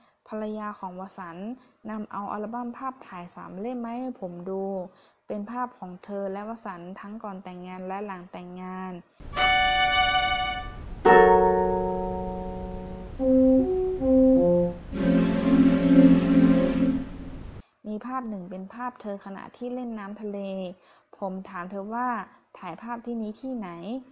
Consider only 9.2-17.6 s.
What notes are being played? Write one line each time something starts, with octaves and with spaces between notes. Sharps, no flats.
D5 F#5
F#3 F#4 A4 A#4 E6
C4
F#4
C4
F3
F3 G3 A3 C4 C#4